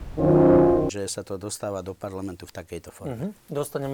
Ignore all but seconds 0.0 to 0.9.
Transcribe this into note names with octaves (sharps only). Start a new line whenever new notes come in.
F#2 D#3 C#4 F4 C5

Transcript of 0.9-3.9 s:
že sa to dostáva do parlamentu v takejto forme. Uh-huh. Dostaneme